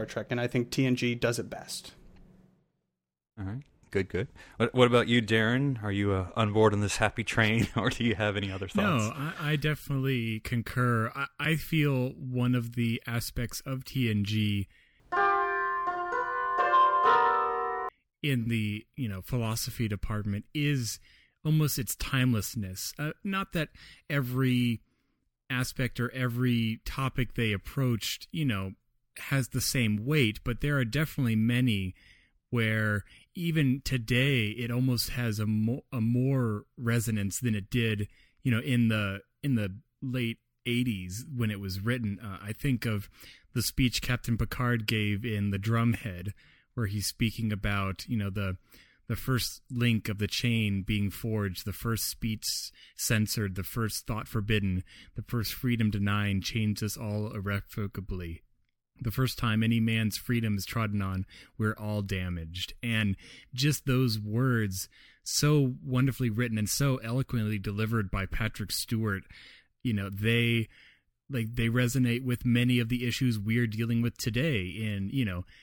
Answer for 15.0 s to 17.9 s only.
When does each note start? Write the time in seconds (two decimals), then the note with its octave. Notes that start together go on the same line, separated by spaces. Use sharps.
15.12 F4 G4
15.87 F4
16.12 B4
16.58 F4 C5 D5 C6
17.03 B3 A4 A#4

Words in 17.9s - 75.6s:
in the you know philosophy department is almost its timelessness. Uh, not that every aspect or every topic they approached, you know, has the same weight, but there are definitely many where even today it almost has a, mo- a more resonance than it did you know in the in the late 80s when it was written. Uh, i think of the speech captain picard gave in the drumhead where he's speaking about you know the the first link of the chain being forged, the first speech censored, the first thought forbidden, the first freedom denied, changed us all irrevocably the first time any man's freedom is trodden on, we're all damaged. And just those words, so wonderfully written and so eloquently delivered by Patrick Stewart, you know, they like they resonate with many of the issues we're dealing with today in, you know,